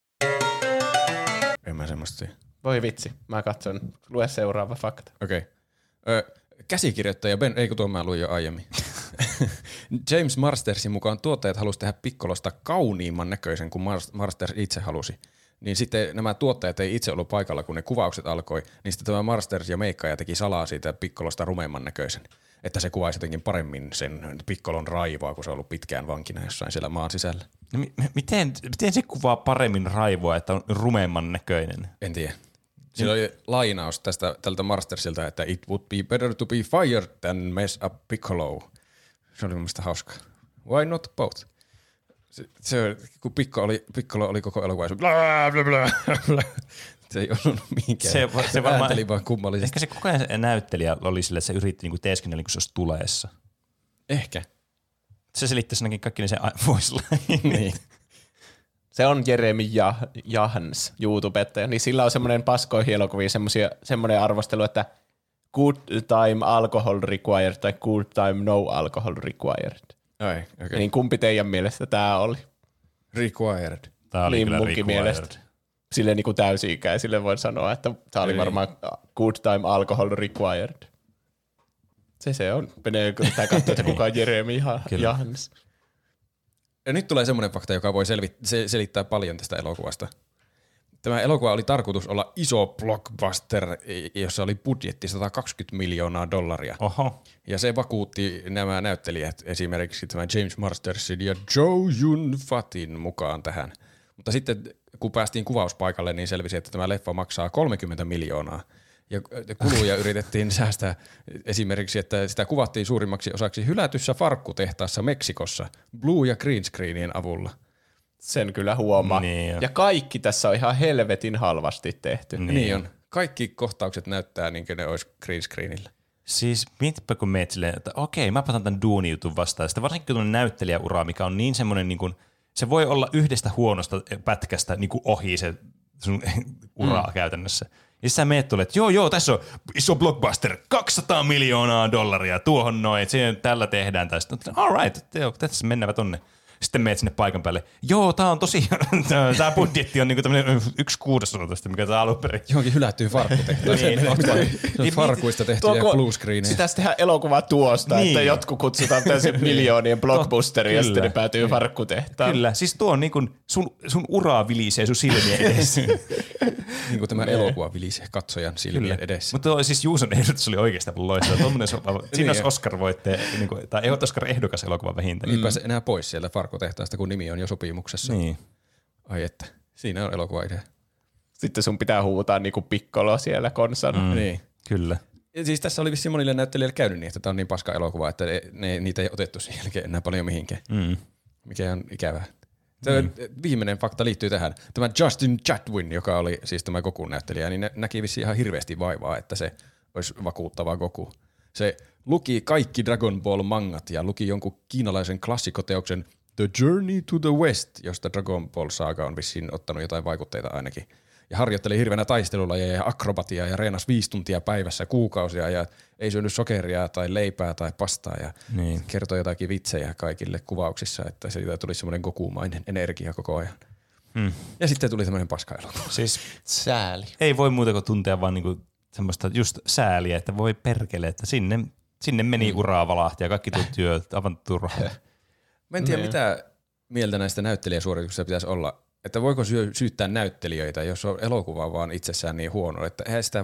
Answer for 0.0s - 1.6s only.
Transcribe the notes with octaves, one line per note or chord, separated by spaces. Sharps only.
C#3
A#4
C4
D4
F#5
E3
A3
C#4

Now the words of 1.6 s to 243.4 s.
En mä semmoista tiedä. Voi vitsi, mä katson. Lue seuraava fakta. Okei. Okay. Käsikirjoittaja Ben, ei kun tuon mä luin jo aiemmin. James Marstersin mukaan tuottajat halusivat tehdä Pikkolosta kauniimman näköisen kuin Mars- Marsters itse halusi. Niin sitten nämä tuottajat ei itse ollut paikalla, kun ne kuvaukset alkoi, niin sitten tämä Marsters ja Meikkaaja teki salaa siitä Pikkolosta rumeimman näköisen. Että se kuvaisi jotenkin paremmin sen Pikkolon raivoa, kun se on ollut pitkään vankina jossain siellä maan sisällä. No, mi- miten, miten se kuvaa paremmin raivoa, että on rumeamman näköinen? En tiedä. Siinä oli lainaus tästä tältä Marstersilta, että it would be better to be fired than mess up Piccolo. Se oli mun mielestä hauska. Why not both? Se, se kun Pikko oli, Piccolo oli koko elokuva, bla, bla, bla, bla. Se ei ollut mihinkään. Se- se varmaan- Äänteli vaan kummallisesti. Ehkä se koko ajan se näyttelijä oli sille, että se yritti niinku teeskennellä, niin kuin se olisi tuleessa. Ehkä. Se selittäisi ainakin kaikki ne se voice line. Niin. Se on Jeremy Jah- Jahns, YouTubettaja, niin sillä on semmoinen paskoihin elokuviin semmosia, semmoinen arvostelu, että good time alcohol required tai good time no alcohol required. Ai, okei. Okay. Niin kumpi teidän mielestä tämä oli? Required. Tämä oli niin kyllä munkin required. mielestä. Sille niin kuin täysi-ikäisille voin sanoa, että tämä oli Ei. varmaan good time alcohol required. Se se on. Menee yrittää katsoa, että kuka on Jeremy Ja- Kyllä. Jahns. Ja nyt tulee semmoinen fakta, joka voi selvi- se- selittää paljon tästä elokuvasta. Tämä elokuva oli tarkoitus olla iso blockbuster, jossa oli budjetti 120 miljoonaa dollaria. Oho. Ja se vakuutti nämä näyttelijät, esimerkiksi tämä James Marstersin ja Joe Yun Fatin mukaan tähän. Mutta sitten kun päästiin kuvauspaikalle, niin selvisi, että tämä leffa maksaa 30 miljoonaa. Ja kuluja yritettiin säästää esimerkiksi, että sitä kuvattiin suurimmaksi osaksi hylätyssä farkkutehtaassa Meksikossa blue- ja green screenien avulla. Sen kyllä huomaa. Niin jo. ja kaikki tässä on ihan helvetin halvasti tehty. Niin. Niin, on. Kaikki kohtaukset näyttää niin kuin ne olisi green screenillä. Siis mietipä kun meet silleen, että okei, mä otan tämän duunijutun vastaan. Sitten varsinkin kun on näyttelijäura, mikä on niin semmoinen, niin kuin, se voi olla yhdestä huonosta pätkästä niin kuin ohi se sun uraa mm. käytännössä. Ja sä meet tuolle, että joo, joo, tässä on iso blockbuster, 200 miljoonaa dollaria, tuohon noin, että siihen tällä tehdään tästä. All right, joo, tässä mennään tonne. Sitten meet sinne paikan päälle. Joo, tää on tosi, tää budjetti on niinku tämmönen yksi kuudesosa tästä, mikä tää alun perin. Johonkin hylättyyn farkkutehtaaseen. Niin, niin, niin, farkuista tehtyjä blue screenejä. Pitäisi tehdä elokuva tuosta, Niin. että jotkut kutsutaan täysin miljoonien blockbusteria ja Kyllä. sitten ne päätyy farkkutehtaan. Kyllä, siis tuo on niin kuin sun, sun uraa vilisee sun silmien edessä. Niin kuin tämä elokuva vilisi katsojan silmien edessä. Mutta siis Juuson ehdotus oli oikeastaan loistava. Tuommoinen, siinä Niin. olisi Oscar-voittaja, niin kuin, tai ei Oscar-ehdokas elokuva vähintään. Ei pääse enää pois sieltä farkkutehtaasta, kun nimi on jo sopimuksessa. Niin. Ai että, siinä on elokuva-idea. Sitten sun pitää huutaa niinku pikkolo siellä konsana. Mm. Niin. Kyllä. Ja siis tässä oli vissiin monille näyttelijöille käynyt niin, että tämä on niin paska elokuva, että ne, ne, niitä ei otettu sen jälkeen enää paljon mihinkään. Mm. Mikä on ikävää. Tämä viimeinen fakta liittyy tähän. Tämä Justin Chatwin, joka oli siis tämä Gokun näyttelijä, niin nä- näki vissiin ihan hirveästi vaivaa, että se olisi vakuuttava Goku. Se luki kaikki Dragon Ball mangat ja luki jonkun kiinalaisen klassikoteoksen The Journey to the West, josta Dragon Ball Saga on vissiin ottanut jotain vaikutteita ainakin. Ja harjoitteli hirveänä taistelulajeja ja akrobatiaa ja reenasi viisi tuntia päivässä kuukausia ja ei syönyt sokeria tai leipää tai pastaa ja Niin. kertoi jotakin vitsejä kaikille kuvauksissa, että siitä tuli semmoinen gokumainen energia koko ajan. Mm. Ja sitten tuli tämmöinen paskaelokuva. Siis Sääli. ei voi muuta kuin tuntea vaan niinku semmoista just sääliä, että voi perkele, että sinne, sinne meni mm. uraa valahti ja kaikki tuo työt aivan turhaa. Mä en tiedä, mitä mieltä näistä näyttelijäsuorituksista pitäisi olla. Että voiko syö, syyttää näyttelijöitä, jos on elokuva vaan itsessään niin huono, että eihän sitä